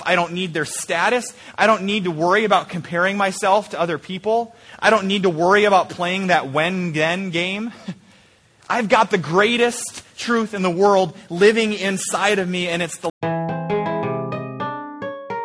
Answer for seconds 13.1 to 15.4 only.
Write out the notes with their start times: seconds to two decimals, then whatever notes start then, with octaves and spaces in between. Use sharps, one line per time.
13.23 E3
13.49 C4
13.70 G#3
13.86 E4
14.03 C3
14.32 D#5
14.60 D4
15.02 C#5
15.30 A#4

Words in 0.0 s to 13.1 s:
I don't need their status. I don't need to worry about comparing myself to other people. I don't need to worry about playing that when then game. I've got the greatest truth in the world living inside of me, and it's the